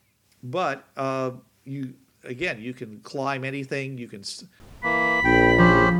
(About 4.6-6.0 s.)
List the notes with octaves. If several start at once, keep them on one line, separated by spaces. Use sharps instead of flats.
E3 A#3 B5
A#1 G5
F3 C#4 G4 C5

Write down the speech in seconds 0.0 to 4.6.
But uh, you again, you can climb anything. You can s-